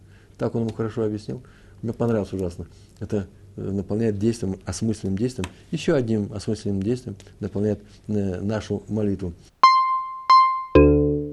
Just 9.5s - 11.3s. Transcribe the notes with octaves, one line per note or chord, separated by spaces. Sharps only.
C6
C6
D2